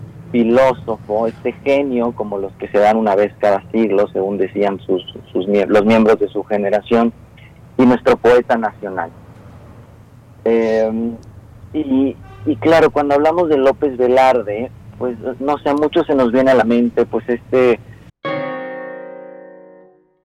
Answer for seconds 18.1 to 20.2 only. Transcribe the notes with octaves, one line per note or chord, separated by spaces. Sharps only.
D#3 F#3 C4 C#5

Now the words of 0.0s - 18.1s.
filósofo, este genio, como los que se dan una vez cada siglo, según decían sus, sus, los miembros de su generación, y nuestro poeta nacional. Em, y, y, claro, cuando hablamos de López Velarde, pues no sé, a muchos se nos viene a la mente pues este